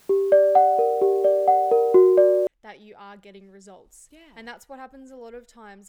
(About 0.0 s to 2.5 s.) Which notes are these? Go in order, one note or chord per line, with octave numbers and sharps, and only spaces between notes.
G4
D5
F#5
A#4
G4
D5
F#5
A#4
F#4
D5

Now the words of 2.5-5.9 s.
that you are getting results. Yeah. And that's what happens a lot of times.